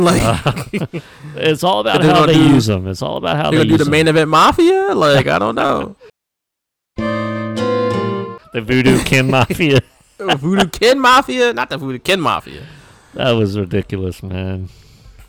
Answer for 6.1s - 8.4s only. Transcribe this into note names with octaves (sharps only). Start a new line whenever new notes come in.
A2 D#4 C5 D5
B3 C#4 F4 C5
A#2 G3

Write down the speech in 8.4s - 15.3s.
the Voodoo Kin Mafia. Voodoo Kid Mafia, not the Voodoo Kid Mafia. That was ridiculous, man.